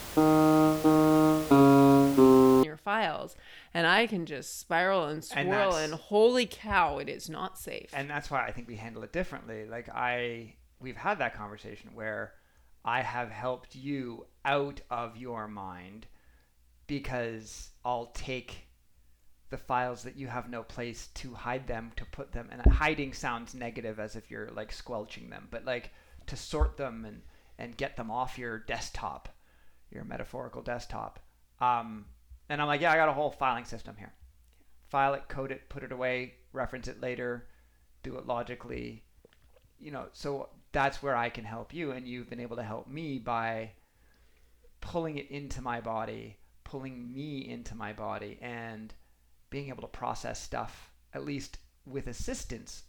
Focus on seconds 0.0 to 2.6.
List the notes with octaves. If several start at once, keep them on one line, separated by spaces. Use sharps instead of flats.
D#3
D#3
C#3
C3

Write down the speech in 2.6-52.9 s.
your files and I can just spiral and swirl and, and, holy cow, it is not safe. And that's why I think we handle it differently. Like I, we've had that conversation where I have helped you out of your mind because I'll take the files that you have no place to hide them, to put them, and hiding sounds negative as if you're like squelching them, but like to sort them and and get them off your desktop, your metaphorical desktop. Um, and I'm like, yeah, I got a whole filing system here. File it, code it, put it away, reference it later, do it logically. You know, so that's where I can help you, and you've been able to help me by pulling it into my body, pulling me into my body, and being able to process stuff, at least with assistance